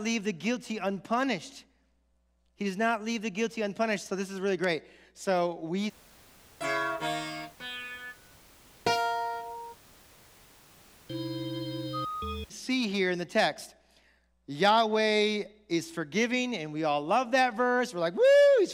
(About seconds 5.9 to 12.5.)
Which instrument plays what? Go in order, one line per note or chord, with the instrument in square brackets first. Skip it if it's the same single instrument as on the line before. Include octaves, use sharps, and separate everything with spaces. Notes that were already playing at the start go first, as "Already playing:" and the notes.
[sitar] C#3 E4 E5
D#3 A#3 D#4
B3
[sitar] A#4 [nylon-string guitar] F5
[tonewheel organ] C3 D#4 C5 [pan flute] E4
[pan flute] D#6
[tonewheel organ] D#2 G#3 A4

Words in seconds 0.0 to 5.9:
leave the guilty unpunished. He does not leave the guilty unpunished. So this is really great. So we